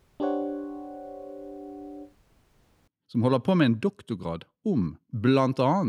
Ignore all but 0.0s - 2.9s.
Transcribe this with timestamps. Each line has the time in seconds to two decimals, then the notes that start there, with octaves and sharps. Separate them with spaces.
0.20 D4 G4 C5 C#5 F#5